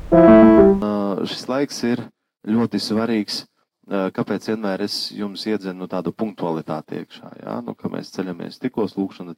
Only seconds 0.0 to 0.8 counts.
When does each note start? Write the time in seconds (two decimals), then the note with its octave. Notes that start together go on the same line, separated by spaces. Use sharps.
0.13 F3 E4
0.28 A3
0.42 A3
0.58 G3